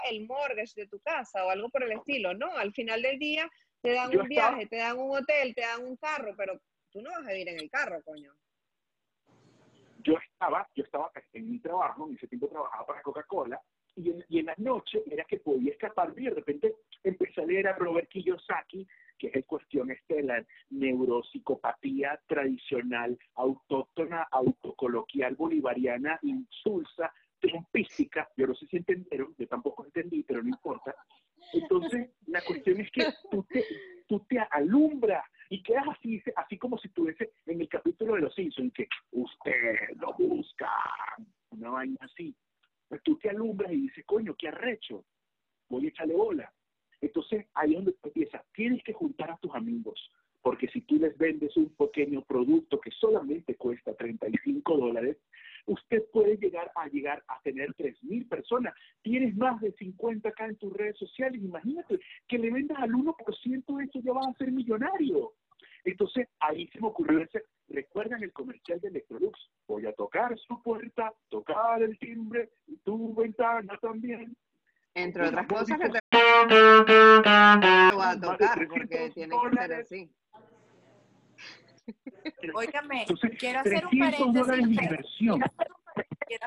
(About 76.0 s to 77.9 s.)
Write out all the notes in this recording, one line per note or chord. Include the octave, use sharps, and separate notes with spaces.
A#3
A3
A3
G#3
F#3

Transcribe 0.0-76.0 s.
el mortgage de tu casa o algo por el estilo? No, al final del día te dan un viaje, te dan un hotel, te dan un carro, pero tú no vas a vivir en el carro, coño. Yo estaba, yo estaba en mi trabajo, en ese tiempo trabajaba para Coca-Cola, y en, y en las noches era que podía escapar y de repente empecé a leer a Robert Kiyosaki que es cuestión este de la neuropsicopatía tradicional, autóctona, autocoloquial, bolivariana, insulsa, trompística, yo no sé si entendieron, yo tampoco entendí, pero no importa. Entonces, la cuestión es que tú te, tú te alumbras y quedas así, así como si estuviese en el capítulo de los Simpsons, que usted lo busca, una vaina así. Pues tú te alumbras y dices, coño, qué arrecho, voy a echarle bola. Entonces, ahí es donde empieza. Tienes que juntar a tus amigos, porque si tú les vendes un pequeño producto que solamente cuesta 35 dólares, usted puede llegar a llegar a tener 3.000 personas. Tienes más de 50 acá en tus redes sociales. Imagínate que le vendas al 1% de eso ya vas a ser millonario. Entonces, ahí se me ocurrió ese, recuerdan el comercial de Electrolux, voy a tocar su puerta, tocar el timbre, tu ventana también, entre otras cosas que te